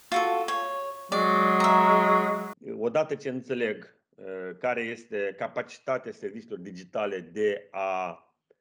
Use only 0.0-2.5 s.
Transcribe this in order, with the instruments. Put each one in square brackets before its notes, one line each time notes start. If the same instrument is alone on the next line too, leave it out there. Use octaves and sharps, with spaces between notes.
[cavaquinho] F4 F#4 A4
C#5
[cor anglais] F#3 [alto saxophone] G#3 [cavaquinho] D5
[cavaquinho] E5 A#5